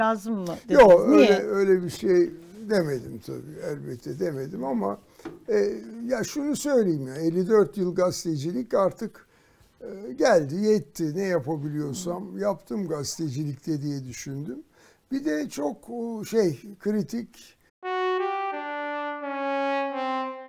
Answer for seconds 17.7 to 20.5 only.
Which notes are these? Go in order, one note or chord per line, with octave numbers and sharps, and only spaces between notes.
F#4
G4
D4
C#4
C4